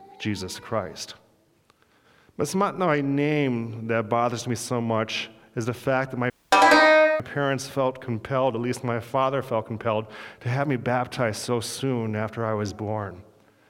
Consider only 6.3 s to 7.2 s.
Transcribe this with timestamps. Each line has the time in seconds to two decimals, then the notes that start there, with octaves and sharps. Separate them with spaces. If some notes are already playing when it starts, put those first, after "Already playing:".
6.52 G3
6.62 E4
6.71 D#4